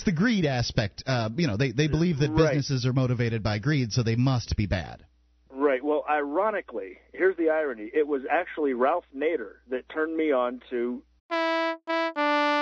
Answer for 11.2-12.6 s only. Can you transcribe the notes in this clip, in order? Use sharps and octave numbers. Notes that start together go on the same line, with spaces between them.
E4
E4
D4